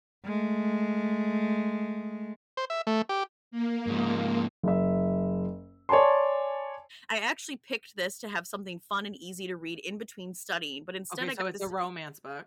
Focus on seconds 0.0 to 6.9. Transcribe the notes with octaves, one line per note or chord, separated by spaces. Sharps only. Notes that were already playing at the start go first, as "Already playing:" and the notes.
G#3 A3
C5
E5
A3
G4
A#3
G#2 F3
F#1 E5
C#5 D5 G#5 A5 C6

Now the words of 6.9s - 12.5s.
I actually picked this to have something fun and easy to read in between studying, but instead okay, I so got it's this a romance book.